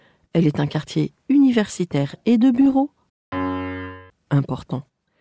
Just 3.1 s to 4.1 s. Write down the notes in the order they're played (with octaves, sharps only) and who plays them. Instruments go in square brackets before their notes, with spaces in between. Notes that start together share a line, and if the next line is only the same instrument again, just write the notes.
[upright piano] F#2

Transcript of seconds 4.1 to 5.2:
important.